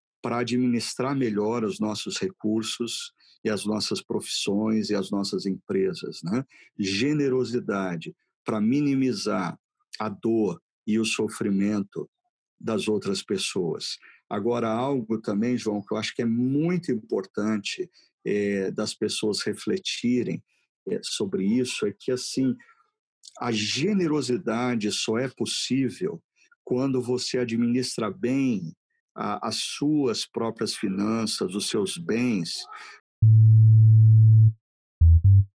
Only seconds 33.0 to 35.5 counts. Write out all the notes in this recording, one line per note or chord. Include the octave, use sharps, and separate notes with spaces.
A2
E2
G2